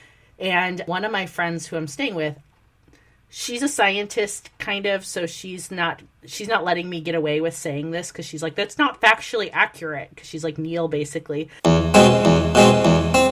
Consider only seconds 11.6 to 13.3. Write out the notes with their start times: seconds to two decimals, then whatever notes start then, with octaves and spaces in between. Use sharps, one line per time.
11.65 E2
11.94 B2 G#3 C4
12.25 E2
12.55 B2 G#3 C4
12.85 E2
13.14 C4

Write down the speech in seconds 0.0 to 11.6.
and one of my friends who i'm staying with she's a scientist kind of so she's not she's not letting me get away with saying this because she's like that's not factually accurate because she's like neil basically.